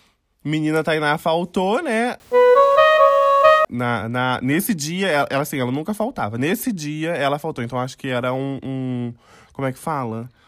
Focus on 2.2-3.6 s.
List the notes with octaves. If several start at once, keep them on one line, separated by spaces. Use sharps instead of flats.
B4
C#5
D#5
C#5
D#5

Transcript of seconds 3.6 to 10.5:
Na, na, nesse dia, ela, ela, assim, ela nunca faltava. Nesse dia, ela faltou. Então, acho que era um, um como é que fala?